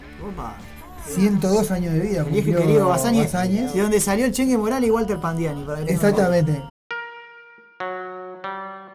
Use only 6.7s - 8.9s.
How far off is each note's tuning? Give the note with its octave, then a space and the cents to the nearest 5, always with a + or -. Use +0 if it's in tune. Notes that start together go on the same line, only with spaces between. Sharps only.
A#4 +15
F#3 -15
G3 -30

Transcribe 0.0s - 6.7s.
Opa. 102 años de vida. Viejo y cumplió querido Bazañez. Bazañez. De donde salió el Chengue Morales y Walter Pandiani. Para que Exactamente.